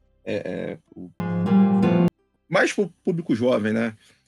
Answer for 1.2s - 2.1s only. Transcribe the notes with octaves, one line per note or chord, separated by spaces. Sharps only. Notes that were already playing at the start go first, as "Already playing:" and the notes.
Already playing: G#2 F3 G#3
A#2 G3 A#3
A2 F3 A3 B3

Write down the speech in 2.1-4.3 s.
mais para o público jovem, né?